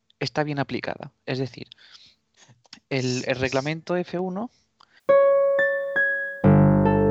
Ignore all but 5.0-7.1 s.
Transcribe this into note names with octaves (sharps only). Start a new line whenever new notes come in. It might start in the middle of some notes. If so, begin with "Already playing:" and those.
C#5
A6
G#6
G1
A4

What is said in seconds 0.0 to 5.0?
está bien aplicada. Es decir, el, el reglamento F1